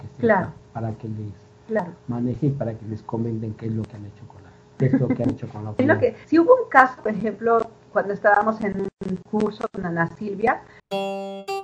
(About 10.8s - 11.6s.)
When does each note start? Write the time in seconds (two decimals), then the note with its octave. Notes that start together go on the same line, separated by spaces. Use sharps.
10.91 G3
11.48 G4